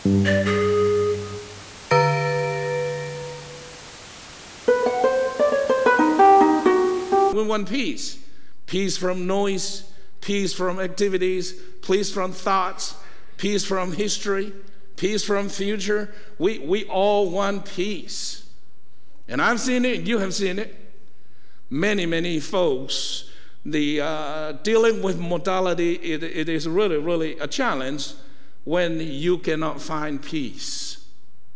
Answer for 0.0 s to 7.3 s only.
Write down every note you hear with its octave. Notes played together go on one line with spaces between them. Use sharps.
G2
D5
G#4
D3 B4 A#5 A6 A#6 D7
B4
F#5
C5
D5
C#5
C5
B4
D#4
G4
D#4
F#4
G4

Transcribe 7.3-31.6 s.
We want peace peace from noise, peace from activities, peace from thoughts, peace from history, peace from future. We, we all want peace. And I've seen it, you have seen it. Many, many folks the uh, dealing with mortality, it, it is really, really a challenge when you cannot find peace.